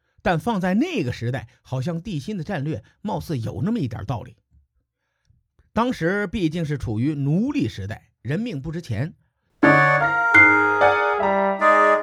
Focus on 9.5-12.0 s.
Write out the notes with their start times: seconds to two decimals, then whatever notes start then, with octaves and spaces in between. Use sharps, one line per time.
9.63 D3 D4 D#4 C#5 D5 F#5
10.01 A#4 F5 F6 A#6
10.34 G#2 G#4 F#6 C7
10.81 D5 F#5 G#5
11.20 G3 E5 A#5
11.61 G#3 D#4 G#4 D5